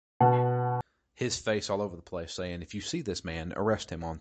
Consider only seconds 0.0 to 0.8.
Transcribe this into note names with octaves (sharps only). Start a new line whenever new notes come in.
B2 F#5 A5